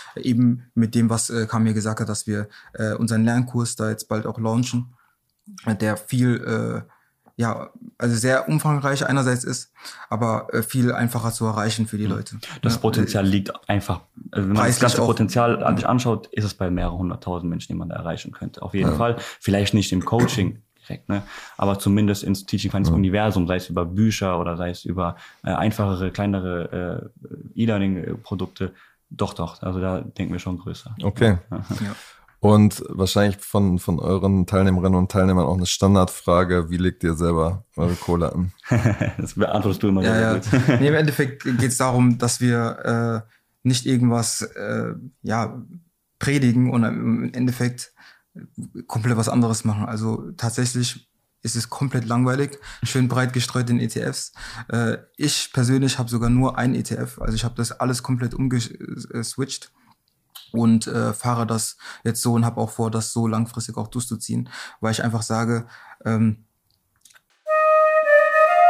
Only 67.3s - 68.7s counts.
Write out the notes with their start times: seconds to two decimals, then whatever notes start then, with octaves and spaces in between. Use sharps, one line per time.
67.47 D#5
68.04 D5
68.19 D#5
68.32 D#5
68.48 F5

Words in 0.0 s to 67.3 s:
Eben mit dem, was äh, Kamir gesagt hat, dass wir äh, unseren Lernkurs da jetzt bald auch launchen, der viel äh, ja, also sehr umfangreich einerseits ist, aber äh, viel einfacher zu erreichen für die hm. Leute. Das ja. Potenzial liegt einfach, also wenn man das ganze Potenzial an sich anschaut, ist es bei mehreren hunderttausend Menschen, die man da erreichen könnte. Auf jeden ja. Fall. Vielleicht nicht im Coaching direkt, ne? aber zumindest ins Teaching Finance ja. Universum, sei es über Bücher oder sei es über äh, einfachere, kleinere äh, E-Learning-Produkte. Doch, doch. Also da denken wir schon größer. Okay. Ja. Und wahrscheinlich von, von euren Teilnehmerinnen und Teilnehmern auch eine Standardfrage, wie legt ihr selber eure Kohle an? das beantwortest du immer ja, ja. nee, Im Endeffekt geht es darum, dass wir äh, nicht irgendwas äh, ja, predigen und im Endeffekt komplett was anderes machen. Also tatsächlich ist es komplett langweilig, schön breit gestreut in ETFs. Äh, ich persönlich habe sogar nur ein ETF, also ich habe das alles komplett umgeswitcht und äh, fahre das jetzt so und habe auch vor, das so langfristig auch durchzuziehen, weil ich einfach sage, ähm,